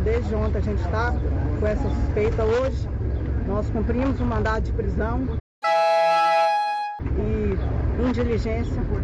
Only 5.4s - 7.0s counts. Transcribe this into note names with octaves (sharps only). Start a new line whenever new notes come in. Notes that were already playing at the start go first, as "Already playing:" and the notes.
E5 G#5